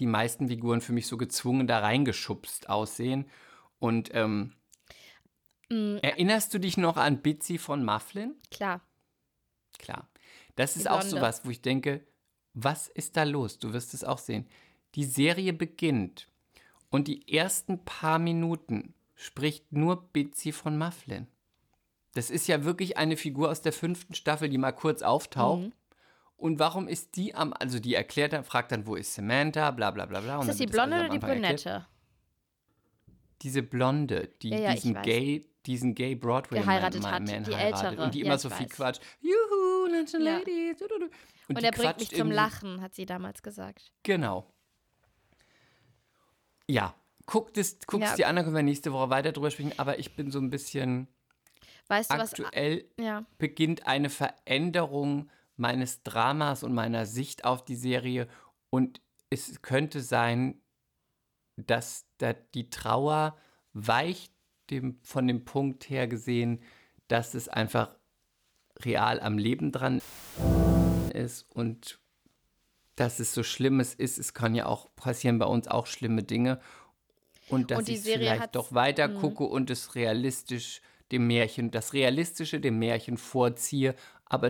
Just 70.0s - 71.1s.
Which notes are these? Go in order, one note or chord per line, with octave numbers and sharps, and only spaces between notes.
C2 F2 A2 E3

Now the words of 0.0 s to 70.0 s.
die meisten Figuren für mich so gezwungen da reingeschubst aussehen. Und ähm, erinnerst du dich noch an Bitsy von Mufflin? Klar. Klar. Das ist Die auch Blonde. so was, wo ich denke, was ist da los? Du wirst es auch sehen. Die Serie beginnt und die ersten paar Minuten spricht nur Bitsy von Mufflin. Das ist ja wirklich eine Figur aus der fünften Staffel, die mal kurz auftaucht. Mhm. Und warum ist die am, also die erklärt dann, fragt dann, wo ist Samantha, bla bla bla bla. Und Ist das die Blonde am oder die Anfang erklärt. Brünette? Diese Blonde, die Ja, ja, diesen. Gay, diesen Gay Broadway Geheiratet Man, hat, Man die heiratet ältere. und die Ja, immer ich so viel weiß. quatscht. Juhu, Luncheon Ja. Ladies. Und die er bringt mich zum Lachen, hat sie damals gesagt. Genau. Ja, guckt es, guckt Ja. dir an, dann können wir nächste Woche weiter drüber sprechen, aber ich bin so ein bisschen Weißt du was? aktuell Ja. beginnt eine Veränderung meines Dramas und meiner Sicht auf die Serie und es könnte sein, dass da die Trauer weicht dem, von dem Punkt her gesehen, dass es einfach real am Leben dran